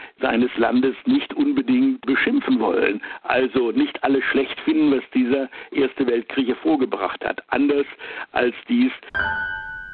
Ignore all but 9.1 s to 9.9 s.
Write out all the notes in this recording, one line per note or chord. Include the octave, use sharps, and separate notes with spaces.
A5 F#6 G6